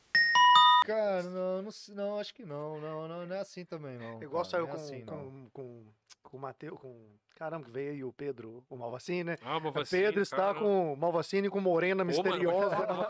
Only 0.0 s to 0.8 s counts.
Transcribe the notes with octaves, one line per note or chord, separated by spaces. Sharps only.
A#6
B5
D#6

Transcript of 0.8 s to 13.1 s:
Cara, não, não, não, acho que não, não, não, não é assim também, não. Igual saiu é com, assim, não. com, com, com o Matheus, com. Caramba, que veio aí o Pedro, o Malvacini, né? Ah, mas Pedro está com Malvacini com Morena Pô, mano, misteriosa.